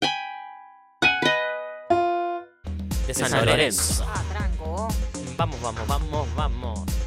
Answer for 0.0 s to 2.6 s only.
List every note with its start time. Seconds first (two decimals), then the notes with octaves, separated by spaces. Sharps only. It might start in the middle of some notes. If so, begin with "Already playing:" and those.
0.02 G5 G#5 B5
1.02 F#5 G#5 F#6 D#7
1.22 B4 D#5
1.90 F4